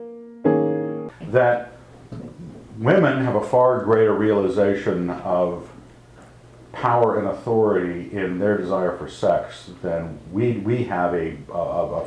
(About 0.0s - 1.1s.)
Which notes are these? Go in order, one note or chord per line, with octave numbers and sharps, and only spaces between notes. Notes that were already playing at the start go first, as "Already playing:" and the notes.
Already playing: A#3
D#3 A#3 C#4 G#4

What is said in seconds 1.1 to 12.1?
That women have a far greater realization of power and authority in their desire for sex than we, we have a, a, a